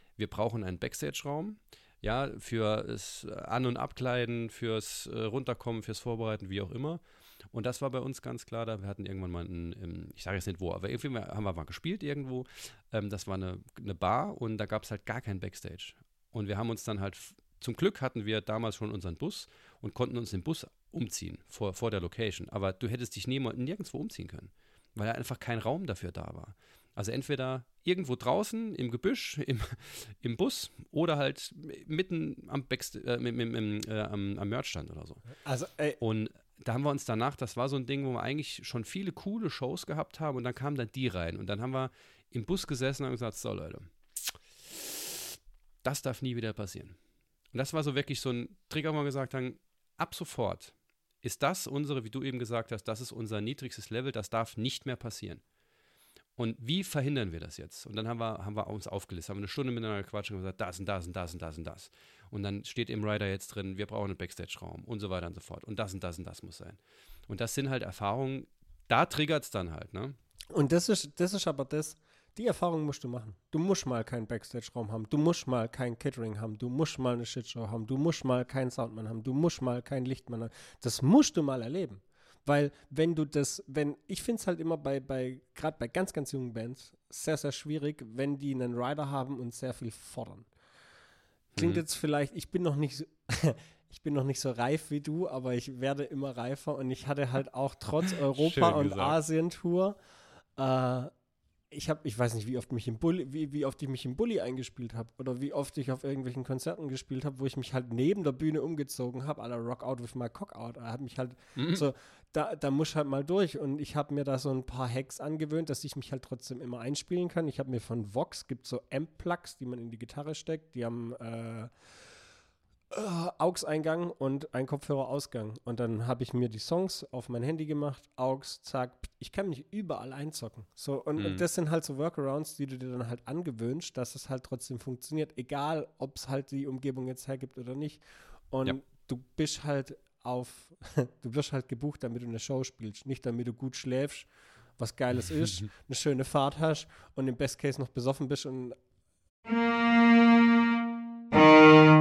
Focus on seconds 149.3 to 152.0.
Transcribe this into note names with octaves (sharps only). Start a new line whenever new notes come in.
A#3
D#3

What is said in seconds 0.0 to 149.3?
wir brauchen einen Backstage-Raum, ja, für das An- und Abkleiden, fürs äh, Runterkommen, fürs Vorbereiten, wie auch immer. Und das war bei uns ganz klar, da wir hatten irgendwann mal einen, ähm, ich sage jetzt nicht wo, aber irgendwie haben wir mal gespielt irgendwo. Ähm, das war eine, eine Bar und da gab es halt gar kein Backstage. Und wir haben uns dann halt, zum Glück hatten wir damals schon unseren Bus und konnten uns den Bus umziehen vor, vor der Location. Aber du hättest dich nirgendwo umziehen können, weil einfach kein Raum dafür da war. Also entweder irgendwo draußen im Gebüsch, im, im Bus oder halt mitten am, Backst äh, im, im, äh, am, am Merchstand oder so. Also, ey, Und da haben wir uns danach, das war so ein Ding, wo wir eigentlich schon viele coole Shows gehabt haben und dann kamen dann die rein und dann haben wir im Bus gesessen und haben gesagt, so Leute, das darf nie wieder passieren. Und das war so wirklich so ein Trigger, wo wir gesagt haben, ab sofort ist das unsere, wie du eben gesagt hast, das ist unser niedrigstes Level, das darf nicht mehr passieren. Und wie verhindern wir das jetzt? Und dann haben wir, haben wir uns aufgelistet, haben eine Stunde miteinander gequatscht und gesagt, das und das und das und das und das. Und dann steht im Rider jetzt drin, wir brauchen einen Backstage-Raum und so weiter und so fort. Und das und das und das muss sein. Und das sind halt Erfahrungen, da triggert es dann halt, ne? Und das ist, das ist aber das, die Erfahrung musst du machen. Du musst mal keinen Backstage-Raum haben, du musst mal kein Catering haben, du musst mal eine Shitshow haben, du musst mal keinen Soundmann haben, du musst mal keinen Lichtmann haben. Das musst du mal erleben. Weil wenn du das, wenn, ich finde es halt immer bei, bei gerade bei ganz, ganz jungen Bands, sehr, sehr schwierig, wenn die einen Rider haben und sehr viel fordern. Klingt Mhm. jetzt vielleicht, ich bin noch nicht so, ich bin noch nicht so reif wie du, aber ich werde immer reifer und ich hatte halt auch trotz Europa und. Asien-Tour, äh, ich habe, ich weiß nicht, wie oft mich im Bulli, wie, wie oft ich mich im Bulli eingespielt habe oder wie oft ich auf irgendwelchen Konzerten gespielt habe, wo ich mich halt neben der Bühne umgezogen habe, aller Rock Out with my Cock Out. Er hat mich halt so, da, da muss ich halt mal durch und ich habe mir da so ein paar Hacks angewöhnt, dass ich mich halt trotzdem immer einspielen kann. Ich habe mir von Vox, gibt so Amp-Plugs, die man in die Gitarre steckt, die haben äh, äh, AUX-Eingang und ein Kopfhörer-Ausgang. Und dann habe ich mir die Songs auf mein Handy gemacht, AUX, zack, ich kann mich überall einzocken. So, und, und das sind halt so Workarounds, die du dir dann halt angewöhnst, dass es halt trotzdem funktioniert, egal ob es halt die Umgebung jetzt hergibt oder nicht. Und Ja. du bist halt auf, du wirst halt gebucht, damit du eine Show spielst, nicht damit du gut schläfst, was Geiles ist, eine schöne Fahrt hast und im Best Case noch besoffen bist und